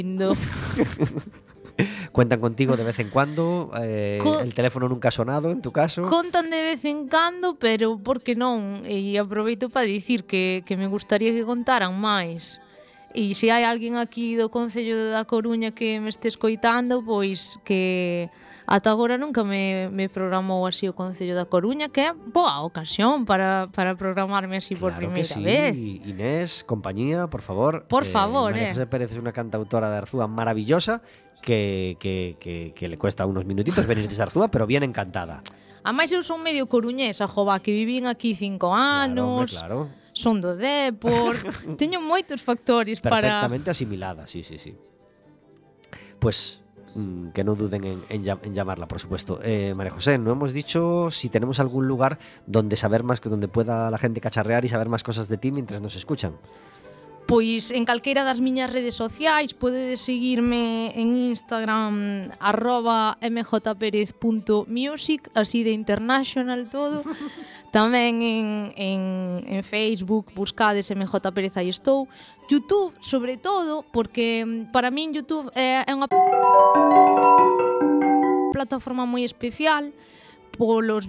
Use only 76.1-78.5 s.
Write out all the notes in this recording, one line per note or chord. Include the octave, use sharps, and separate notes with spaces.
G4 F#5
G5
B4
B5
D5
C#6
D4 E5
F#5
G4
A#5
B4
B5
F#4 A#5
B4
D4
D4 G5
F#4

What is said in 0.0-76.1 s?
indo. Cuentan contigo de vez en cuando, eh, Co el teléfono nunca ha sonado en tu caso. Contan de vez en cando, pero por que non? E aproveito para dicir que, que me gustaría que contaran máis E se hai alguén aquí do Concello da Coruña que me este escoitando, pois que ata agora nunca me, me programou así o Concello da Coruña, que é boa ocasión para, para programarme así por claro primeira sí. vez. Inés, compañía, por favor. Por eh, favor, María eh. José Pérez é unha cantautora de Arzúa maravillosa que, que, que, que le cuesta unos minutitos venir de Arzúa, pero bien encantada. A máis eu son medio coruñesa, jova, que vivín aquí cinco anos. Claro, hombre, claro. Son do Depor, teño moitos factores para... Perfectamente asimilada, sí, sí, sí. Pues mm, que no duden en, en llam- en llamarla, por supuesto. Eh, María José, no hemos dicho si tenemos algún lugar donde saber más, donde pueda la gente cacharrear y saber más cosas de ti mientras nos escuchan. Pois en calqueira das miñas redes sociais podedes seguirme en Instagram arroba mjperez.music así de international todo. Tamén en, en, en Facebook buscades MJ Pérez aí estou. Youtube sobre todo porque mm, para min Youtube é, é unha